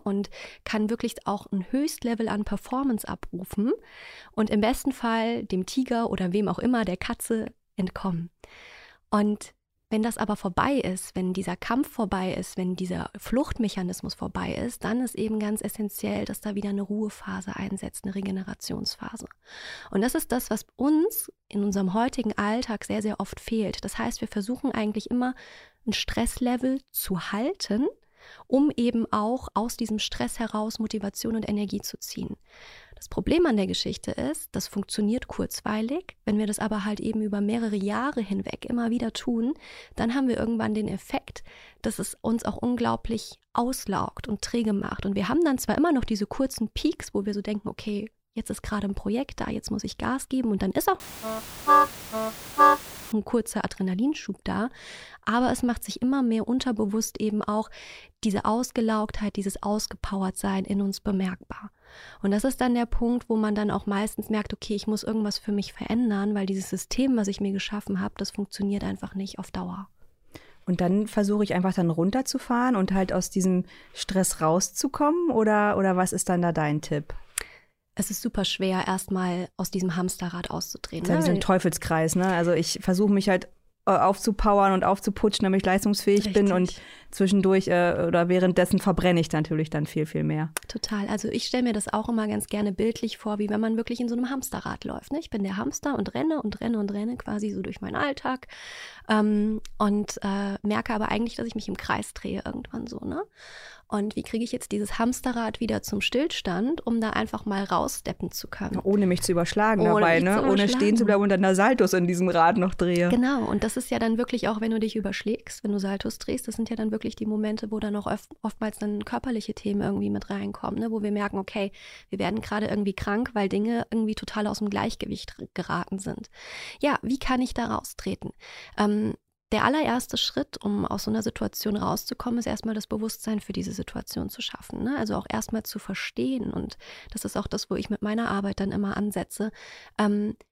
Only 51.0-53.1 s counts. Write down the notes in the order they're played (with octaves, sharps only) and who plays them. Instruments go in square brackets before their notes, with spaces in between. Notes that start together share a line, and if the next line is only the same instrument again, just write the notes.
[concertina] A3
D4 G4 C#5
A3
D4 G4 C#5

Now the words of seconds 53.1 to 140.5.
ein kurzer Adrenalinschub da, aber es macht sich immer mehr unterbewusst eben auch diese Ausgelaugtheit, dieses Ausgepowertsein in uns bemerkbar. Und das ist dann der Punkt, wo man dann auch meistens merkt, okay, ich muss irgendwas für mich verändern, weil dieses System, was ich mir geschaffen habe, das funktioniert einfach nicht auf Dauer. Und dann versuche ich einfach dann runterzufahren und halt aus diesem Stress rauszukommen oder, oder was ist dann da dein Tipp? es ist super schwer, erstmal aus diesem Hamsterrad auszudrehen. Das ist ne? ein Teufelskreis, ne? Also ich versuche mich halt aufzupowern und aufzuputschen, damit ich leistungsfähig Richtig. bin und zwischendurch äh, oder währenddessen verbrenne ich natürlich dann viel, viel mehr. Total. Also ich stelle mir das auch immer ganz gerne bildlich vor, wie wenn man wirklich in so einem Hamsterrad läuft. Ne? Ich bin der Hamster und renne und renne und renne quasi so durch meinen Alltag ähm, und äh, merke aber eigentlich, dass ich mich im Kreis drehe irgendwann so. Ne? Und wie kriege ich jetzt dieses Hamsterrad wieder zum Stillstand, um da einfach mal raussteppen zu können? Ohne mich zu überschlagen Ohne dabei, ne? Ohne stehen zu bleiben und dann da Saltos in diesem Rad noch drehe. Genau, und das ist ja dann wirklich auch, wenn du dich überschlägst, wenn du Saltos drehst, das sind ja dann wirklich die Momente, wo dann auch oft, oftmals dann körperliche Themen irgendwie mit reinkommen, ne? wo wir merken, okay, wir werden gerade irgendwie krank, weil Dinge irgendwie total aus dem Gleichgewicht geraten sind. Ja, wie kann ich da raustreten? Ähm, der allererste Schritt, um aus so einer Situation rauszukommen, ist erstmal das Bewusstsein für diese Situation zu schaffen. Ne? Also auch erstmal zu verstehen. Und das ist auch das, wo ich mit meiner Arbeit dann immer ansetze. Ähm,